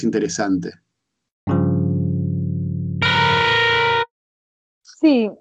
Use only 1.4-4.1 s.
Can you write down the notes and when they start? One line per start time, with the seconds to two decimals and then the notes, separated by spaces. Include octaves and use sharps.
1.47 G2 C#3 F3
3.02 A#4 B4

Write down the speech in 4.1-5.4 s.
Sí,